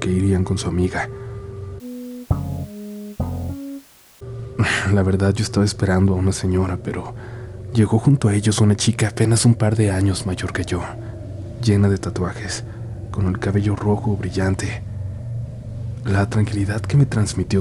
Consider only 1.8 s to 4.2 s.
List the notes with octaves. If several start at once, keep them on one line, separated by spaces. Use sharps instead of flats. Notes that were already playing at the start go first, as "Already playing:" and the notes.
Already playing: B3
F1 F2 C#3 G#3
F1 F2 C#3 B3
C#4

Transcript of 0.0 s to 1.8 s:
que irían con su amiga.